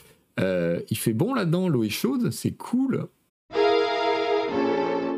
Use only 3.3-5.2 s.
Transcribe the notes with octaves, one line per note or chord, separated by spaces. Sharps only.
E4 G#4 A#4 F5
A#1 C#4 A4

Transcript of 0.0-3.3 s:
Euh, il fait bon là-dedans, l'eau est chaude, c'est cool.